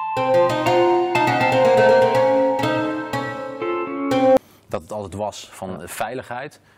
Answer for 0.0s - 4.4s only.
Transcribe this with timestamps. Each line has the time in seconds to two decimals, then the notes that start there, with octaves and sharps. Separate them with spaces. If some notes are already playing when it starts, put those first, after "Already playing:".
Already playing: A5 C6
0.17 C4
0.34 F3
0.49 D#4
0.66 F4 F#5 A#5
1.15 D#4 F5 A5
1.27 C#4 D#5 F#5
1.40 C4 F5 A5
1.52 C4 F#5 A#5
1.65 A#3
1.77 A3
1.89 A#3
2.02 C4
2.15 C#4
2.59 C#4
2.63 D#4 A4 C5
3.13 C#4
3.62 F4 A4
3.87 C#4
4.11 C4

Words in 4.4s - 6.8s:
dat het altijd was van veiligheid.